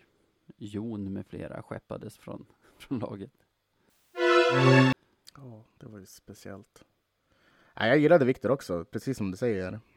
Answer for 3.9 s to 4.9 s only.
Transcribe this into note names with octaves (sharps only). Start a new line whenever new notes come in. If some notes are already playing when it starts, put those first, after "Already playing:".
F4 B4 E5
C3 C#5 A5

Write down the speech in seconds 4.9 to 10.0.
Ja, det var ju speciellt. Nej, jag gillade Viktor också, precis som du säger.